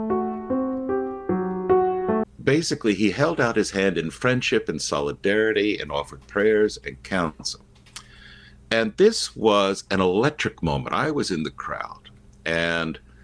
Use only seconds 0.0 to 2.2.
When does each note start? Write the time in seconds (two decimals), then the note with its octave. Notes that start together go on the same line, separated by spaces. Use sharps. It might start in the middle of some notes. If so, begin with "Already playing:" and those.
Already playing: A3
0.10 F#4
0.50 C4
0.89 G4
1.29 F#3
1.69 F#4
2.08 A3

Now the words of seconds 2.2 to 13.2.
Basically, he held out his hand in friendship and solidarity and offered prayers and counsel. And this was an electric moment. I was in the crowd, and